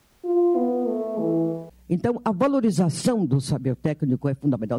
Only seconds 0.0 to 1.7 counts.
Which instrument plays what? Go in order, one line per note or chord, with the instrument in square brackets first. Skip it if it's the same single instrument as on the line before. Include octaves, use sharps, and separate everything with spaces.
[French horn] F4
B3
A3
E3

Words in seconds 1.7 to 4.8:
Então, a valorização do saber técnico é fundamental.